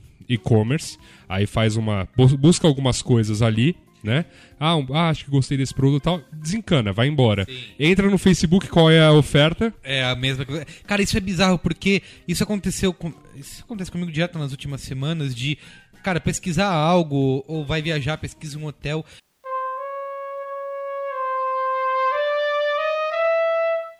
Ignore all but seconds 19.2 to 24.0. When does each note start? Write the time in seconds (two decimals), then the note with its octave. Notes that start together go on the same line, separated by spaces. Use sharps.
19.45 C5
19.77 C#5
20.45 C#5
21.11 C5
22.12 D5
22.78 D#5
23.12 E5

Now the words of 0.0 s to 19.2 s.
e-commerce, aí faz uma. bu- busca algumas coisas ali, né? Ah, um- ah, acho que gostei desse produto e tal. Desencana, vai embora. Entra no Facebook, qual é a oferta? É a mesma coisa. Cara, isso é bizarro porque isso aconteceu com... Isso acontece comigo direto nas últimas semanas de... Cara, pesquisar algo, ou vai viajar, pesquisa um hotel,